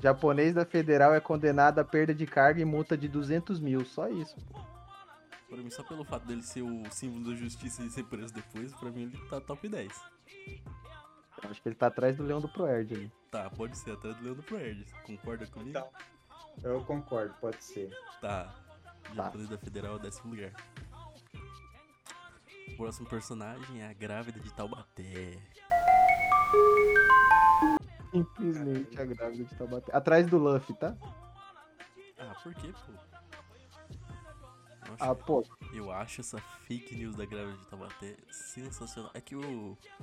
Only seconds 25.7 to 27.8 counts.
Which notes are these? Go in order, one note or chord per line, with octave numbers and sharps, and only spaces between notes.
F5
F#5
C#7
D6
G#4
C#7
G6
C6
A5
D#4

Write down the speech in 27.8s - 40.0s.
Simplesmente a grávida de Taubaté. Atrás do Luffy, tá? Ah, por quê, pô? Acho, Ah, pô. eu acho essa fake news da grávida de Taubaté sensacional. É que o,